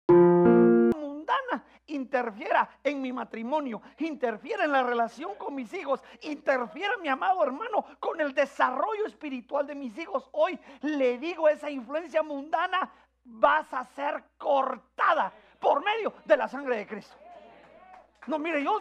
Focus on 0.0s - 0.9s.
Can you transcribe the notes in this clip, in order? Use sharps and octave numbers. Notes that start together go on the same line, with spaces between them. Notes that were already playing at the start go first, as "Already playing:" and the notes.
F3 F4
A#3